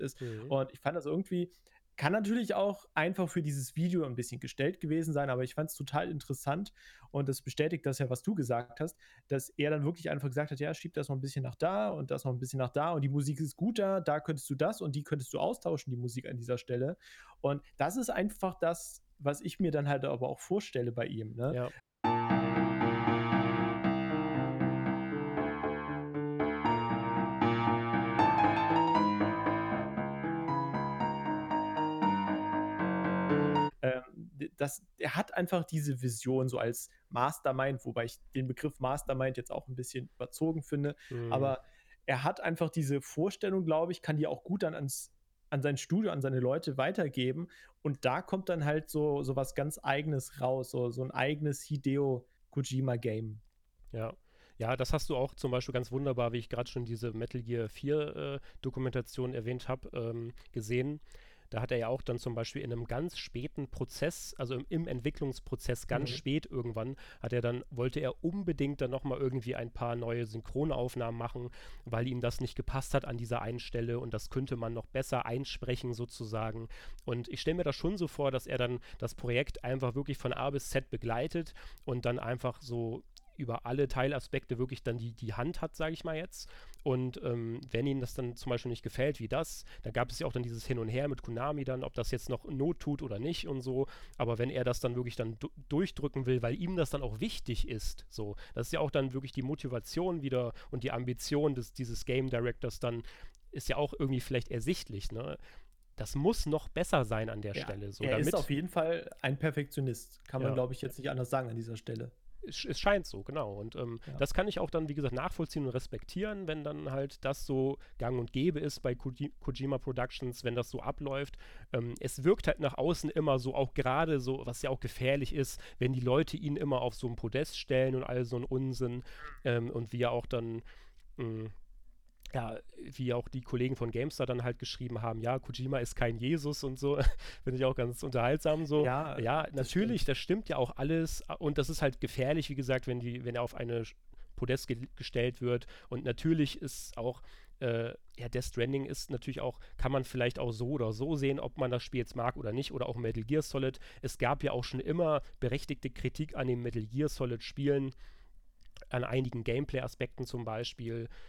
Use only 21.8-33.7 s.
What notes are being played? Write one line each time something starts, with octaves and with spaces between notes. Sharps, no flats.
A#2 A5
C2
C2
A#2
A#2
C2
C2
C2
D#3
C3
C2
C2
D3
D2
D2
D3
D3
D2
A#2 A#5
C2
C2
A#2
A#2
C2
A1 A5
G#5
A1
A5
E3
A#5
A#5
G#2 B5
A1
A1
C#2
C#2
E3
C#3 B5
C#2 B5
C#2 A#5
G#1 A#5
G#1 A#5
D#3 A#5
G2 A#5
G#1
G#1
F#1
F#1
D3
A#5